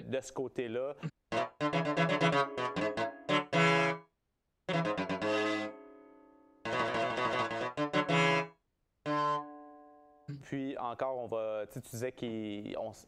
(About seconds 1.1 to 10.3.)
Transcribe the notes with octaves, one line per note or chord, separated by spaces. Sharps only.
A2
B2
D3
C#3 E3
D3
C#3 E3
D3 F#3
C#3 E3
C#3
B2
F#2
G#2
A2
D3 F#3
C#3 E3
F#3
C#3 E3
G#2
F#2
F#2
G#2
A2
B2
A2
B2
A2
B2
A2
B2
A2
B2
A2
A2
B2
D3
D3 F#3
C#3 E3
D3